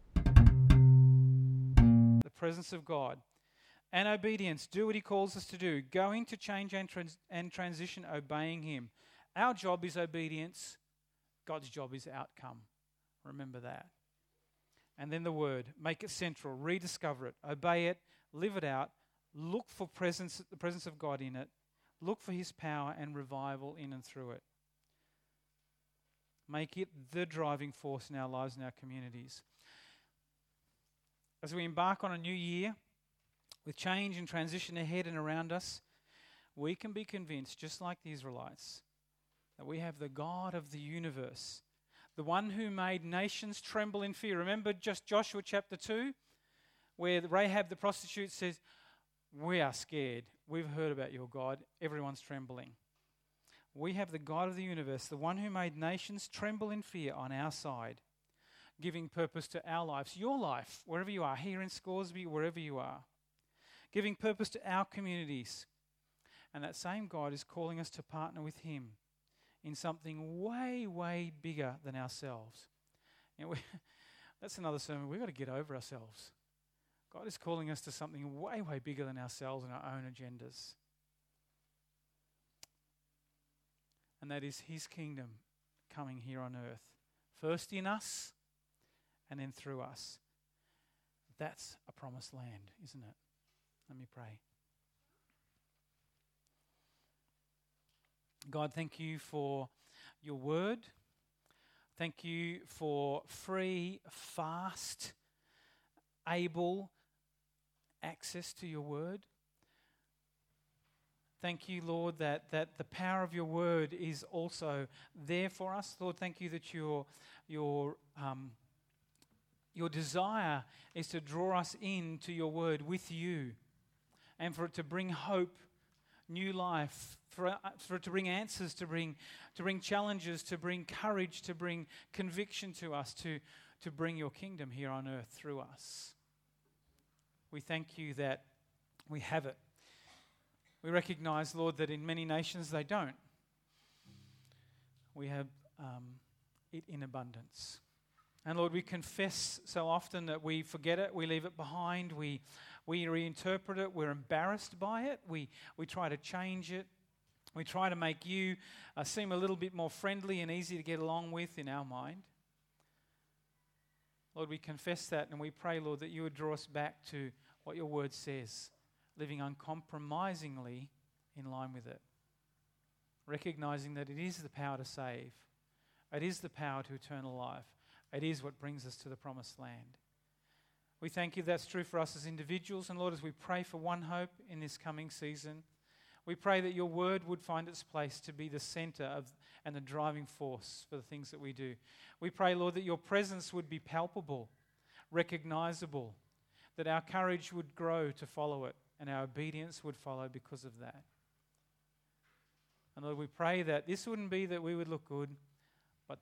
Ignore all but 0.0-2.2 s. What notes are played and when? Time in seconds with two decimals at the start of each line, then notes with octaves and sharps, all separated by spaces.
0.16 D3
0.26 C3
0.36 A#2
0.46 C3
0.70 C3
1.77 A#2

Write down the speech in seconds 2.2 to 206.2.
The presence of God. And obedience. Do what he calls us to do. Going to change and, trans- and transition, obeying him. Our job is obedience, God's job is outcome. Remember that. And then the word, make it central, rediscover it, obey it, live it out, look for presence, the presence of God in it, look for his power and revival in and through it. Make it the driving force in our lives and our communities. As we embark on a new year, with change and transition ahead and around us, we can be convinced, just like the Israelites, that we have the God of the universe the one who made nations tremble in fear. Remember just Joshua chapter 2, where Rahab the prostitute says, We are scared. We've heard about your God. Everyone's trembling. We have the God of the universe, the one who made nations tremble in fear on our side, giving purpose to our lives, your life, wherever you are, here in Scoresby, wherever you are, giving purpose to our communities. And that same God is calling us to partner with Him in something way, way bigger than ourselves. We, that's another sermon. We've got to get over ourselves. God is calling us to something way, way bigger than ourselves and our own agendas. And that is His kingdom coming here on earth. First in us and then through us. That's a promised land, isn't it? Let me pray. God, thank you for your word. Thank you for free, fast, able access to your word. Thank you, Lord, that, that the power of your word is also there for us. Lord, thank you that your, your, um, your desire is to draw us into your word with you and for it to bring hope new life, for, uh, for to bring answers, to bring, to bring challenges, to bring courage, to bring conviction to us, to, to bring your kingdom here on earth through us. We thank you that we have it. We recognize, Lord, that in many nations they don't. We have um, it in abundance. And Lord, we confess so often that we forget it, we leave it behind, we, we reinterpret it, we're embarrassed by it, we, we try to change it, we try to make you uh, seem a little bit more friendly and easy to get along with in our mind. Lord, we confess that and we pray, Lord, that you would draw us back to what your word says, living uncompromisingly in line with it, recognizing that it is the power to save, it is the power to eternal life. It is what brings us to the promised land. We thank you that's true for us as individuals. And Lord, as we pray for one hope in this coming season, We pray that your word would find its place to be the center of and the driving force for the things that we do. We pray, Lord, that your presence would be palpable, recognizable, that our courage would grow to follow it, and our obedience would follow because of that. And Lord, we pray that this wouldn't be that we would look good, but